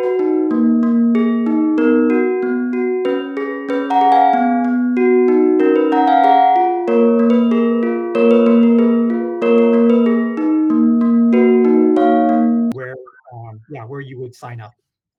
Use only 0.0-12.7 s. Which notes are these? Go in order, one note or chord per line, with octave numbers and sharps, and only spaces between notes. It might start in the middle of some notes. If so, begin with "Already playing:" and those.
Already playing: F#4 B4
D#4
A#3
A#3
G#4
D#4
B3 A#4
F#4
B3
F#4
C#4 B4
G#4
C#4 B4
F#5 A#5
G#4
F5 G#5
B3
B3
F#4
D#4
C#4 A#4
B4
C#4 F#5 A#5
F5 G#5
G#4 F#5 A#5
F4
A#3 A#4 C#5
A#3
B4
G#4 A#4
F4
A#3 A#4 C#5
B4
A#3 B4
A#4
G#4 B4
F4
A#3 A#4 C#5
A#4
A#3 A#4
B4
G#4
D#4
A#3
A#3
F#4 B4
D#4
A#3 C#5 F5
A#3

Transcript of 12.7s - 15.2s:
where um, yeah where you would sign up.